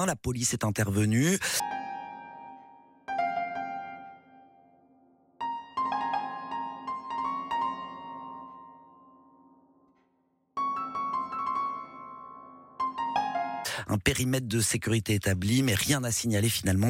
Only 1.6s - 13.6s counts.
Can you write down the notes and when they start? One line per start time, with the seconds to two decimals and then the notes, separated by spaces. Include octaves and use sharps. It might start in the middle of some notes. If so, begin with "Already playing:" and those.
Already playing: G5 G#5 A#5
1.71 G5
3.08 G5
3.18 F5
3.36 F5
3.55 G5
5.41 A#5
5.77 C6
5.85 A#5
5.92 G#5
6.01 A#5
6.13 G#5
6.51 A#5
6.87 C6
7.10 A#5
7.18 C6
7.24 C#6
7.51 A#5
7.61 C6
10.57 C#6
10.76 E6
10.95 C#6
11.13 C6
11.32 E6
11.39 C#6
11.46 C6
11.55 C#6
12.80 C6
12.98 A#5
13.16 G#5
13.35 F5